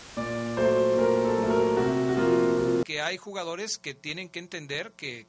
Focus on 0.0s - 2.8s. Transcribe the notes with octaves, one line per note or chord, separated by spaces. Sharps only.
A#2 D5
F#3 A3 C5
A#2 A#4
A4
F#3
A3
A#4
C3 F#4
F#4
F3 A#3 F4
C3 F4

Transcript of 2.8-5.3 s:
que hay jugadores que tienen que entender que,